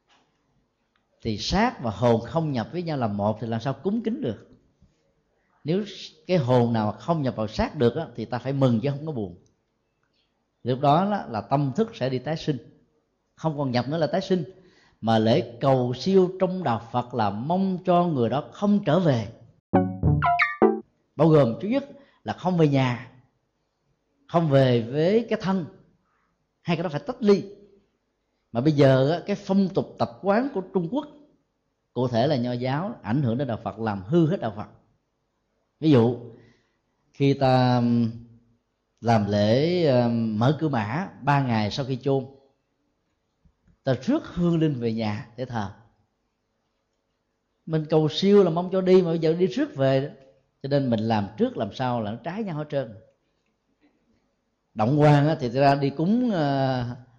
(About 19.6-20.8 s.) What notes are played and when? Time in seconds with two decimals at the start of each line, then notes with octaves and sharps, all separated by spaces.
19.73 G#2 F#3 C#4 F#5
20.03 E2 A2 D3
20.22 F5 B5 E6
20.39 D6 A6 A#6 C7 C#7
20.62 A3 E4 F#4 G4 A4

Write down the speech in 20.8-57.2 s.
Bao gồm thứ nhất là không về nhà không về với cái thân. Hai cái đó phải tách ly. Mà bây giờ cái phong tục tập quán của trung quốc cụ thể là nho giáo ảnh hưởng đến đạo phật làm hư hết đạo phật. Ví dụ khi ta làm lễ mở cửa mã ba ngày sau khi chôn, ta rước hương linh về nhà để thờ. Mình cầu siêu là mong cho đi, mà bây giờ đi rước về đó cho nên mình làm trước làm sau là nó trái nhau hết trơn. Động quan thì ra đi cúng ờ,